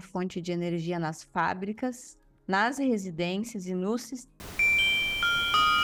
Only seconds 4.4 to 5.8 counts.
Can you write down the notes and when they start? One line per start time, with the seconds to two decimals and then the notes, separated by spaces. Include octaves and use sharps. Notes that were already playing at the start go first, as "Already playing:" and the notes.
4.59 D7
4.79 G7
5.23 F6
5.54 D#6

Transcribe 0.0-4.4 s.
fonte de energia nas fábricas, nas residências e nos